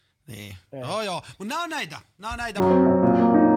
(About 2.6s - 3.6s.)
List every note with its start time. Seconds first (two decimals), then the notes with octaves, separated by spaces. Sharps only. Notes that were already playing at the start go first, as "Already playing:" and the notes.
Already playing: F#2 F#4
2.70 C4
2.86 F#2
3.03 A#2
3.19 A#3
3.34 D#4